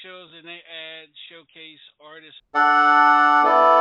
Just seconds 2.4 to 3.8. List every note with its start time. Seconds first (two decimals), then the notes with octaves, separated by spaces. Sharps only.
2.54 D4 A4 D5 F#5
3.43 B3 E4 A4 D5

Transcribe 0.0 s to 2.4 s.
shows and they add showcase artists,